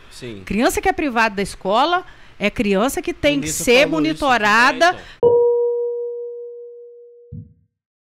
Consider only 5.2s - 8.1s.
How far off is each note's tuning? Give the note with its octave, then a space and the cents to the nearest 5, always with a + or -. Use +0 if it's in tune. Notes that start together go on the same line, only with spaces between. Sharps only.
A#4 +40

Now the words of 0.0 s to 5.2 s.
Sim. Criança que é privada da escola é criança que tem que ser falou isso. monitorada É, então.